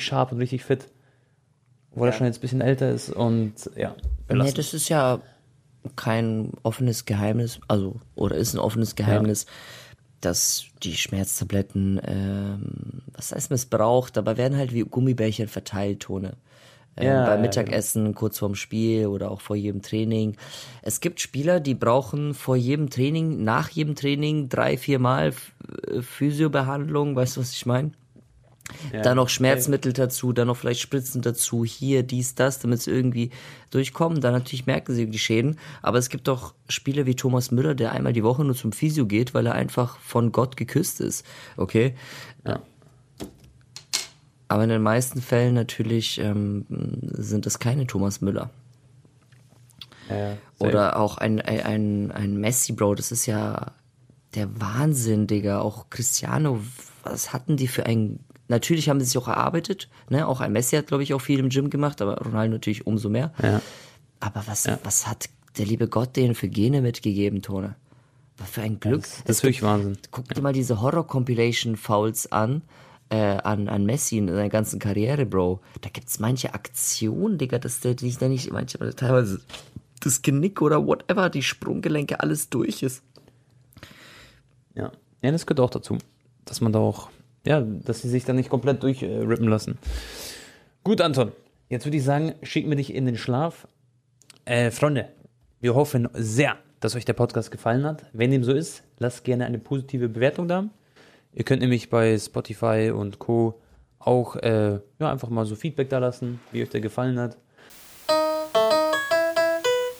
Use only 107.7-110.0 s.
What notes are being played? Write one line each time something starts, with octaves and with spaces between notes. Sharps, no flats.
D#4
A3
D#4
C#5
E4
E4
B4